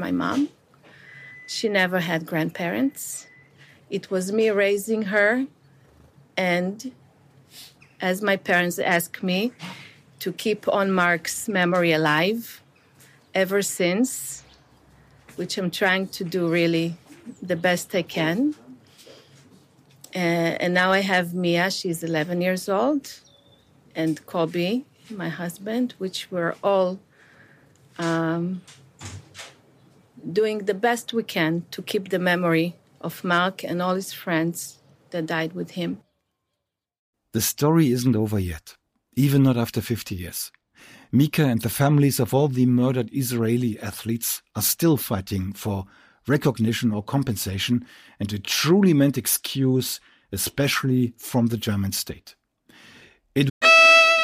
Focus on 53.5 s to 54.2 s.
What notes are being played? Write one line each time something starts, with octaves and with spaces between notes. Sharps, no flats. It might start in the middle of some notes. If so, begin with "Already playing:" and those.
E5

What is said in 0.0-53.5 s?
my mom. She never had grandparents. It was me raising her, and as my parents asked me to keep on Mark's memory alive ever since, which I'm trying to do really the best I can. Uh, and now I have Mia, she's 11 years old, and Kobe, my husband, which we're all um, doing the best we can to keep the memory of Mark and all his friends that died with him. The story isn't over yet, even not after 50 years. Mika and the families of all the murdered Israeli athletes are still fighting for recognition or compensation and a truly meant excuse, especially from the German state. It